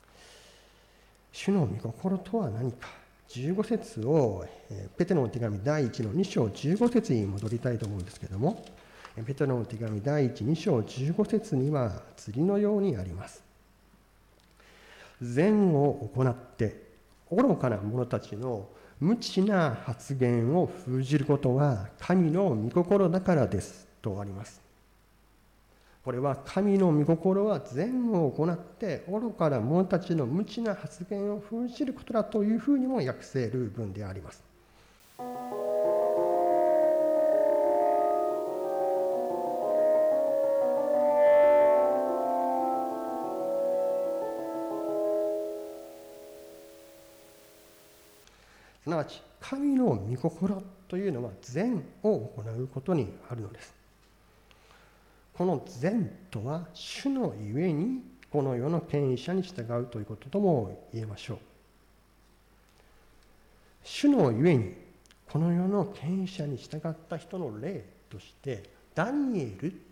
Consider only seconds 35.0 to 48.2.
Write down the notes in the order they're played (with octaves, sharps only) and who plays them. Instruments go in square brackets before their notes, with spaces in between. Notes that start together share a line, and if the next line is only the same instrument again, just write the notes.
[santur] B3
B3
G#3
G#3
F3
A#3
F3
D#4
D#4
C#5
D#4
D#4
D4
G#4
F4
F4
D#5
D#5
F#4
A#4
F#3
G4
F#3
A#3
B3
F3
D#4
G#3
A#4
A#4
C#4
C#4
A#4
B3
D4
B3
D4
A3
F#4
A3
C4
C4
F4
C4
C4
E4
A3
A3
B3
F#3
F#3
B3
E5
E5
E4
A4
E4
E4
G#3
G#3